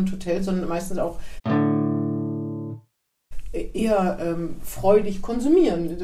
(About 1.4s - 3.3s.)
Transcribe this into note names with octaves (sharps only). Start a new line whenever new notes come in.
A2 D3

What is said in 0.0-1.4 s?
und Hotel, sondern meistens auch